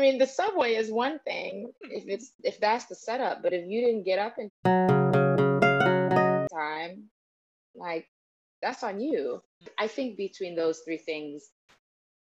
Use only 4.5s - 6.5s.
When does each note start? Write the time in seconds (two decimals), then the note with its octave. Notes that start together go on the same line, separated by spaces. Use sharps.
4.65 F#3
4.89 C#3
5.13 C#3
5.38 C#3
5.62 C#3 F5
5.80 F#5
5.86 F#3
6.11 F#3
6.16 D#5